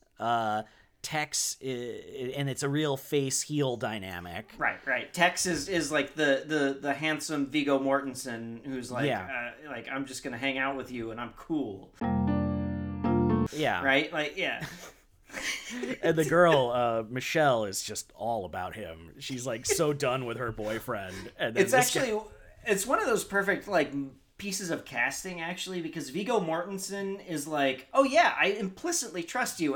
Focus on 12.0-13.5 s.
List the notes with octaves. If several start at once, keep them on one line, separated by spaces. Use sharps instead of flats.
F2 C3 G3 A#3
D4
F2 C3 G3 A#3 D4 F4
A3